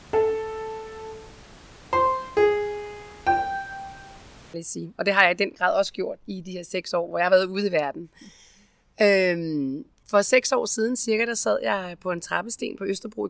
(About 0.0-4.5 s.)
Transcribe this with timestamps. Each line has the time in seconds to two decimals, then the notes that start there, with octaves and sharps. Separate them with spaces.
0.13 A4
1.93 C5
2.37 G#4
3.27 G5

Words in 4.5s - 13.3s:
lige sige. Og det har jeg i den grad også gjort i de her seks år, hvor jeg har været ude i verden. Øhm, for seks år siden cirka, der sad jeg på en trappesten på Østerbro i